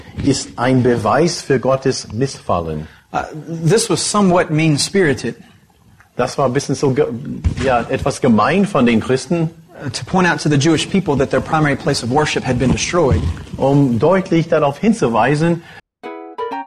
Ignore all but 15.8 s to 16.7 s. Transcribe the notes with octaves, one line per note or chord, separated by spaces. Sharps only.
E4 G#4 B4 F#5
A4 A#4 D5 B5
C#4 G5 A#5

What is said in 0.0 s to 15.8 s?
ist ein Beweis für Gottes Missfallen. Uh, this was somewhat mean-spirited Das war ein bisschen so, ja, etwas gemein von den Christen, uh, to point out to the Jewish people that their primary place of worship had been destroyed. um deutlich darauf hinzuweisen,